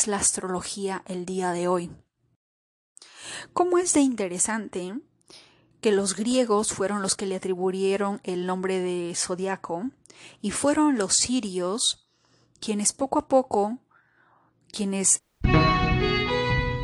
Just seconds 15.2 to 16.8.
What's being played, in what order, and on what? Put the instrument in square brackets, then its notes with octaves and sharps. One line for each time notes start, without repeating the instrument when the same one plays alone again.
[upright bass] B2 [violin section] F#4
[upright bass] D#3
E3
D#3
D#3
B2
[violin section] G#4
B4
[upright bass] B2
C#3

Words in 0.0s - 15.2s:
la astrología el día de hoy. ¿Cómo es de interesante que los griegos fueron los que le atribuyeron el nombre de zodiaco y fueron los sirios quienes poco a poco quienes